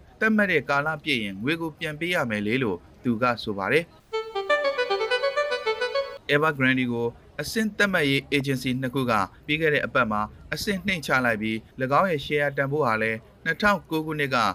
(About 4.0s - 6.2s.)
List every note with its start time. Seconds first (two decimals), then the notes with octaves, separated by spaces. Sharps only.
4.13 A4
4.35 G4
4.50 D5
4.64 C#5
4.78 B4
4.90 G4
5.00 A4
5.11 B4
5.23 C#5
5.36 D5
5.51 B4
5.66 A4
5.81 B4
5.95 C#5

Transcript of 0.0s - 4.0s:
တတ်မှတ်တဲ့ကာလပြည့်ရင်ငွေကိုပြန်ပေးရမယ်လေလို့သူကဆိုပါတယ်